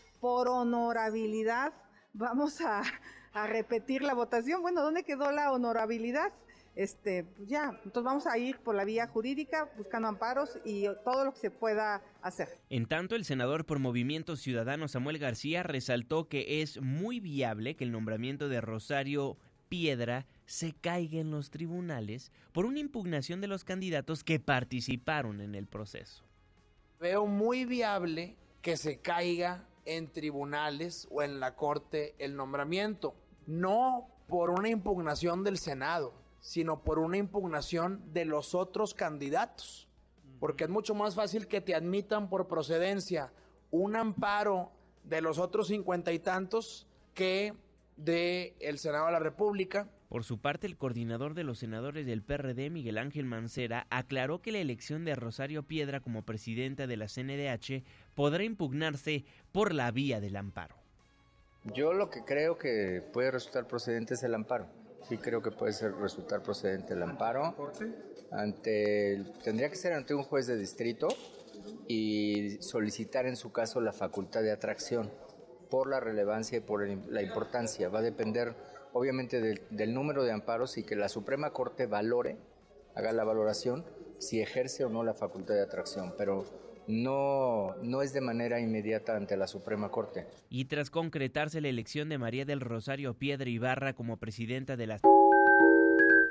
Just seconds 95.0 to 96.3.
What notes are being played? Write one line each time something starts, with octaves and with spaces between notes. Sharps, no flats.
E4 G4 C#5 G#5
G6
G6
E4 G4 A#4 C#5
G#6
G6